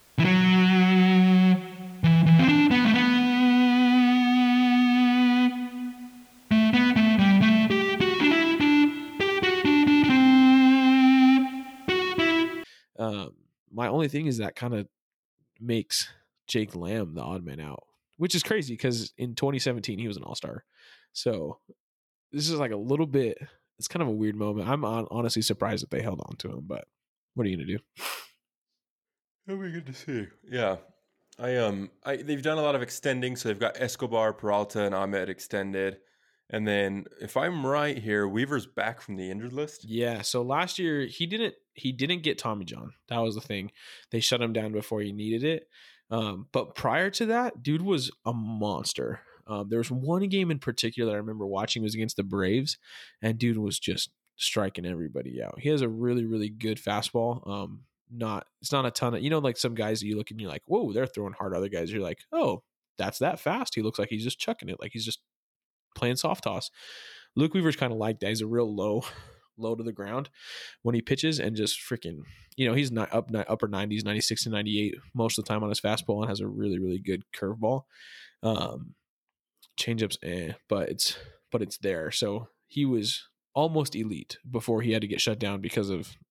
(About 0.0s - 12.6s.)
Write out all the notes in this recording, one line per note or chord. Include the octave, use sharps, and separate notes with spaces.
E3
F#3
E3
E3
C4
D4
B3
A3
B3
A3
B3
A3
G3
A3
G4
F#4
D4
E4
D4
G4
F#4
D4
D4
D4
C4
F#4
E4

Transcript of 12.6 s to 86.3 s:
Um, my only thing is that kind of makes Jake Lamb the odd man out, which is crazy because in 2017 he was an All Star. So this is like a little bit. It's kind of a weird moment. I'm on, honestly surprised that they held on to him, but what are you gonna do? It'll be good to see. Yeah. I um I they've done a lot of extending, so they've got Escobar, Peralta, and Ahmed extended. And then if I'm right here, Weaver's back from the injured list. Yeah. So last year he didn't he didn't get Tommy John. That was the thing. They shut him down before he needed it. Um, but prior to that, dude was a monster. Um, there was one game in particular that I remember watching was against the Braves, and dude was just striking everybody out. He has a really really good fastball. Um, not it's not a ton of you know like some guys that you look and you're like whoa they're throwing hard. Other guys you're like oh that's that fast. He looks like he's just chucking it like he's just playing soft toss. Luke Weaver's kind of like that. He's a real low, low to the ground when he pitches and just freaking, you know, he's not up ni- upper 90s, 96 to 98 most of the time on his fastball and has a really, really good curveball. Um, changeups, eh, but it's but it's there. So he was almost elite before he had to get shut down because of